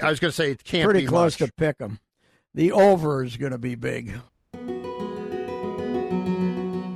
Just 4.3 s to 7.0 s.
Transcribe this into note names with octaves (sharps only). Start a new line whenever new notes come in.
B3
F#4
B4
G#3
B3
F#4
B4
G#3
B3
F#4
F#3
F#3
B3
F#4
F#3